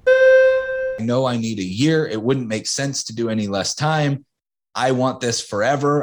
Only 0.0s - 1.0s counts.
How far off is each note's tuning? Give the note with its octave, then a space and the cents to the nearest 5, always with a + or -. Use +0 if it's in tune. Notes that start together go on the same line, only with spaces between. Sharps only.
C5 -5